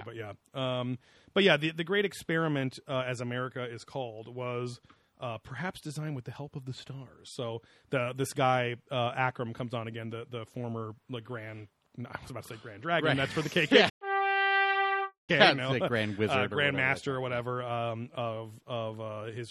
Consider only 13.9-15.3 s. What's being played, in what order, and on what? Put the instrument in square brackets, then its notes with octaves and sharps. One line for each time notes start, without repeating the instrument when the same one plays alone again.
[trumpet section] G4